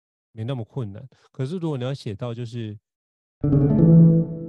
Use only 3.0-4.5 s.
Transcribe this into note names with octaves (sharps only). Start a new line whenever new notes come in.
D3
C#3
D3
A3
E3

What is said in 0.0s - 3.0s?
没那么困难。可是如果你要写到就是